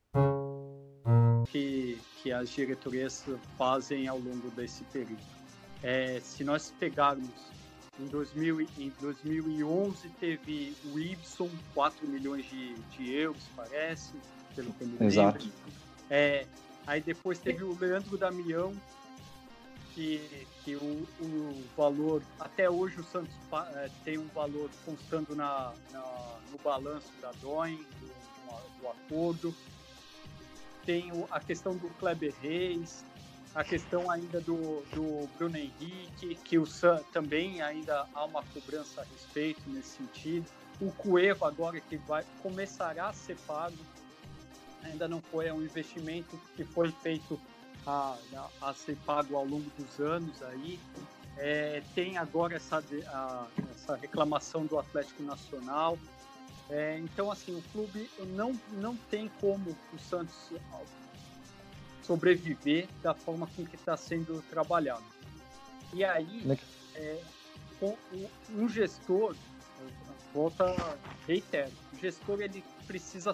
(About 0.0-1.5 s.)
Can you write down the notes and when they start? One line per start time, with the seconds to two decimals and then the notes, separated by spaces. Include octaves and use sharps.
0.15 C#3
1.05 A#2